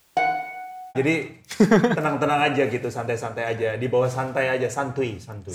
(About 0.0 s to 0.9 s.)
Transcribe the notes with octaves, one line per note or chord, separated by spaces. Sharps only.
F#5